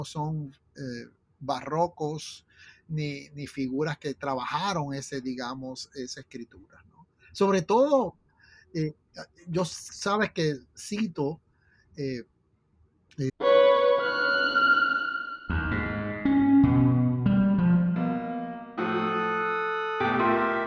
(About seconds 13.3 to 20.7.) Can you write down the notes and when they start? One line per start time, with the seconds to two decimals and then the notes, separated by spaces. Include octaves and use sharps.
13.42 B4 C#5
14.00 F6 F#6
15.50 D#2
15.71 G#2
16.25 C#4
16.63 B2
17.26 G3
17.58 F3
17.96 B2 A#3
18.78 A2 F3 F#3 A4 D#6 F#6
20.00 B1 A2 G4
20.19 F4 G4 A#4 E5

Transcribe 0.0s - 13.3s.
son eh, barrocos ni, figuras que trabajaron ese, digamos, esa escritura. Sobre todo, eh, yo sabes que cito eh,